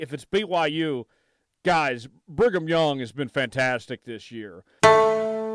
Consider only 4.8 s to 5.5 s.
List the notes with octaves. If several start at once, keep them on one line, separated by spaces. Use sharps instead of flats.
A3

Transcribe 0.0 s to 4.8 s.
If it's BYU, guys, Brigham Young has been fantastic this year.